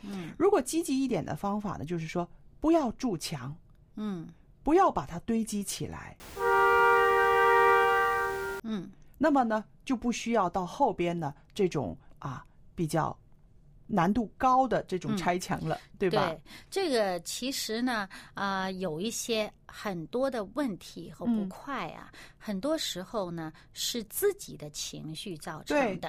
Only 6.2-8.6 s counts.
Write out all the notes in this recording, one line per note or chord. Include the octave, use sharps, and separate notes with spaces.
G4 A#4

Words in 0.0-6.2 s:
嗯，如果积极一点的方法呢，就是说不要筑墙，嗯不要把它堆积起来。